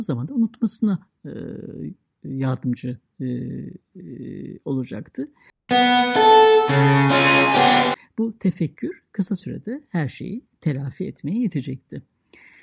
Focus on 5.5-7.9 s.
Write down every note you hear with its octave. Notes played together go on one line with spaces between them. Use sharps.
B3
A4
C#3
C#4 F4
B3 G4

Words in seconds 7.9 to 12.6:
Bu tefekkür kısa sürede her şeyi telafi etmeye yetecekti.